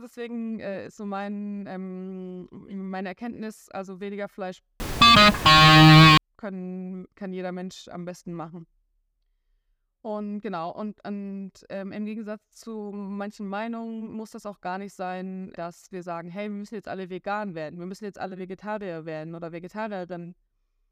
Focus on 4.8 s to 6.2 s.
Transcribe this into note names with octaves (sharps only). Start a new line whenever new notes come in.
A#3
G#3
D#3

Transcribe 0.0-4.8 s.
Deswegen äh, ist so mein, ähm, meine Erkenntnis, also weniger Fleisch